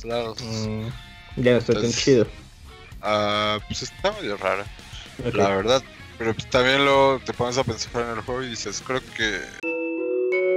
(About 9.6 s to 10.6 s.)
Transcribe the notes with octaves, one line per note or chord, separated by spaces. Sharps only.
E4 B4 E7
F#4 B4
F#4 C#5 C#7